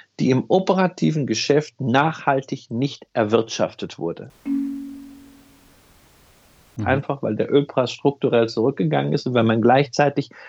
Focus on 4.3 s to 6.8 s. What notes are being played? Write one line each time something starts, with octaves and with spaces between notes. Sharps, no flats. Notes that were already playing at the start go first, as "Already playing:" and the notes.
A#3 C#4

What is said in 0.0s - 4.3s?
die im operativen Geschäft nachhaltig nicht erwirtschaftet wurde.